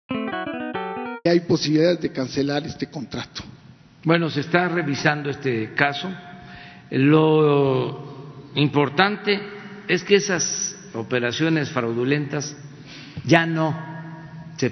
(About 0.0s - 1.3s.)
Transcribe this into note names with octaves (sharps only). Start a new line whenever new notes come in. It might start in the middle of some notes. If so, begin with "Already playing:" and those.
A3 C4
G4
F#3 E4 F#4
D4 E4
B3
D#4
F#3 G4 A4
B3
A#4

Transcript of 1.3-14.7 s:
hay posibilidades de cancelar este contrato. Bueno, se está revisando este caso. Lo importante es que esas operaciones fraudulentas ya no se